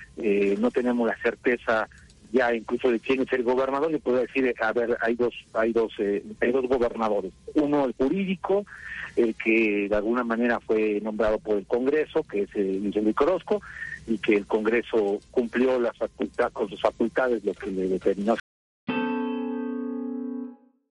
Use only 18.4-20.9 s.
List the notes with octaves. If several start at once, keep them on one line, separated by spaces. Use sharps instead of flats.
B3 C#4 A4 C5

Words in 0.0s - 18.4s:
eh, no tenemos la certeza ya incluso de quién es el gobernador. Yo puedo decir, eh, a ver, hay dos, hay dos, eh, hay dos gobernadores. Uno el jurídico, el que de alguna manera fue nombrado por el Congreso, que es eh, Luis Enrique y que el Congreso cumplió las facultades con sus facultades, lo que le determinó, al